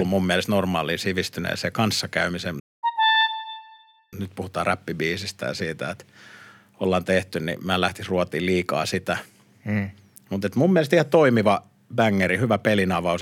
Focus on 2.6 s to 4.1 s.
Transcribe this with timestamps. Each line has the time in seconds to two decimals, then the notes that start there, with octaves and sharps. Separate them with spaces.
2.84 A#5
2.97 A5